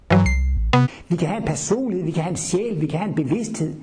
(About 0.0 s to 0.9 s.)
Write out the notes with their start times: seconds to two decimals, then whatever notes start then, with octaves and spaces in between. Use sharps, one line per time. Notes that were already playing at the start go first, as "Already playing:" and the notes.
0.10 G2 E3 F#3
0.26 C2 C7
0.57 A1
0.73 C3 B3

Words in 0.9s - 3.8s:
Vi kan have en personlighed, vi kan have en sjæl, vi kan have en bevidsthed,